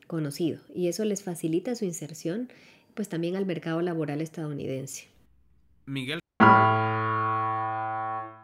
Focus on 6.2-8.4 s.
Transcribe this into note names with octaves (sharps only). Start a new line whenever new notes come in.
A2 B5 F6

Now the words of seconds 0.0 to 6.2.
conocido y eso les facilita su inserción pues también al mercado laboral estadounidense. Miguel